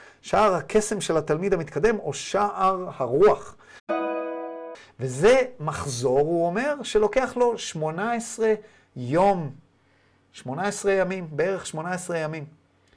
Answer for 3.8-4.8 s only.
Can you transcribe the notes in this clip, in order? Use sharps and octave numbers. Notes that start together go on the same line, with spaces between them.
E4 B4 D#5 F#5